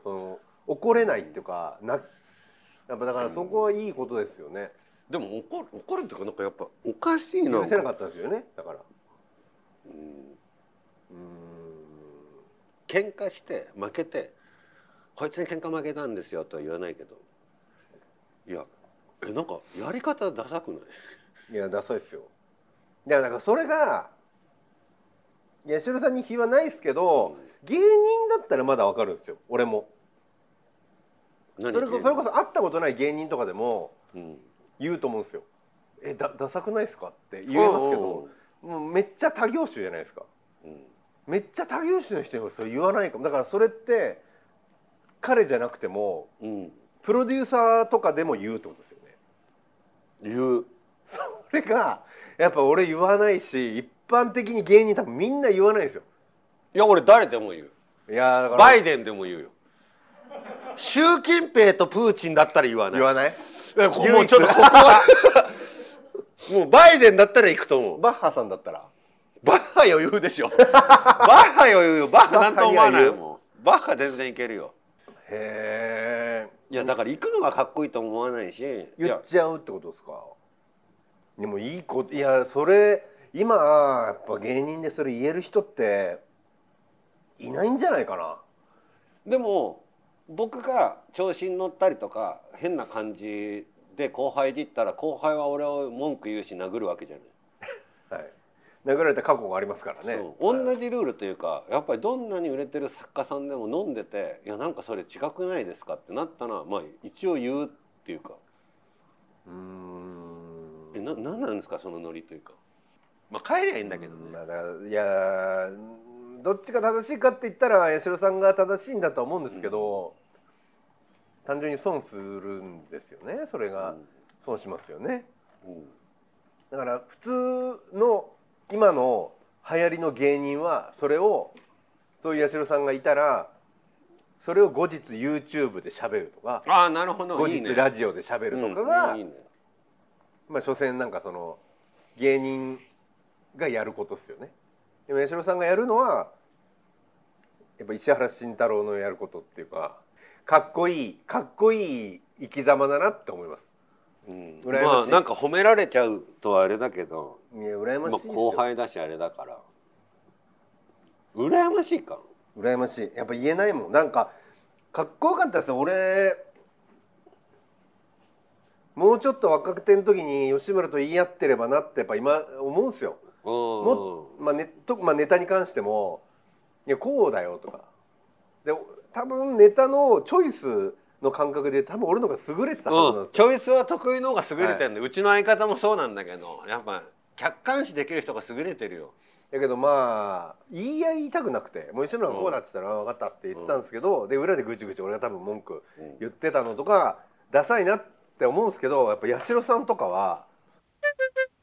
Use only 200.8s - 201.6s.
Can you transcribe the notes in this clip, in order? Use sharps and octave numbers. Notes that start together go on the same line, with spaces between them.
D5
C5
C5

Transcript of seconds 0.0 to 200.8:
その怒れないっていうかなやっぱだからそこはいいことですよね。でも怒る怒るっていうかなんかやっぱおかしいな。許せなかったんですよね。だからうん。うーん喧嘩して負けてこいつに喧嘩負けたんですよとは言わないけどいやえなんかやり方ダサくない？いやダサいですよ。いやだからそれが八代さんに非はないですけど、芸人だったらまだわかるんですよ。俺も。何それこそれこそ会ったことない芸人とかでもうん。言うと思うんですよ「えだダサくないですか?」って言えますけどもうめっちゃ他業種じゃないですか。うん。めっちゃ他業種の人にそれ言わないかも。だからそれって彼じゃなくてもうん。プロデューサーとかでも言うってことですよね。言う。それがやっぱ俺言わないし一般的に芸人多分みんな言わないんですよ。いや俺誰でも言う。いやだからバイデンでも言うよ。習近平とプーチンだったら言わない。言わない？もうちょっとここはもうバイデンだったら行くと思う。バッハさんだったら。バッハ余裕でしょ。バッハ余裕よ。バッハなんとも思わないもうバッハ全然いけるよ。へえ。いやだから行くのがかっこいいと思わないし。言っちゃうってことですか？でもいいこといやそれ今やっぱ芸人でそれ言える人っていないんじゃないかな。でも僕が調子に乗ったりとか変な感じで後輩いじったら後輩は俺を文句言うし殴るわけじゃない。はい。殴られた過去がありますからね。そう。同じルールというかやっぱりどんなに売れてる作家さんでも飲んでて「いやなんかそれ違くないですか?」ってなったらまあ一応言うっていうか。うーん。えななんなんですかそのノリというか。まあ帰りゃいいんだけどね、だからいやどっちが正しいかって言ったら八代さんが正しいんだとは思うんですけど、単純に損するんですよね。それが損しますよね。うん。だから普通の今の流行りの芸人はそれをそういう八代さんがいたら それを後日 YouTube で喋るとかああなるほど。後日ラジオで喋るとかがうんいいね。まあ所詮なんかその芸人がやることですよね。でも八代さんがやるのはやっぱ石原慎太郎のやることっていうかかっこいいかっこいい生き様だなって思います。うん。羨まあなんか褒められちゃうとはあれだけど、いや羨ままあ、しい。後輩だしあれだから。羨ましいか。羨ましい。やっぱ言えないもん。なんかかっこよかったですよ。俺もうちょっと若手の時に吉村と言い合ってればなってやっぱ今思うんですよ。ももまあネとまあ、ネタに関しても「いやこうだよ」とかで多分ネタのチョイスの感覚で多分俺の方が優れてたはずなんうん、ですよ。チョイスは得意の方が優れてるんで、うちの相方もそうなんだけどやっぱ客観視できる人が優れてるよ。だけどまあ言い合いたくなくて「もう吉村がこうだ」って言ったら「分かった」って言ってたんですけど、で裏でぐちぐち俺が多分文句言ってたのとかダサいなって思うんですけどやっぱ八代さんとかは